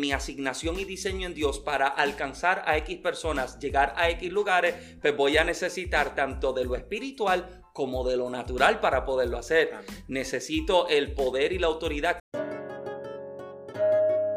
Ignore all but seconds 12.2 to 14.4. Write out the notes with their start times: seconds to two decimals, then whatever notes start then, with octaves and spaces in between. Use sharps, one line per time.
12.34 F#2 C#3 E3 G#3 D4 D5
12.51 A4
12.69 G#4
12.86 G#4
13.04 A4
13.39 F#4
13.68 A4
13.74 G#2 G#3 C#4 G#4
13.92 G#4
14.09 F#4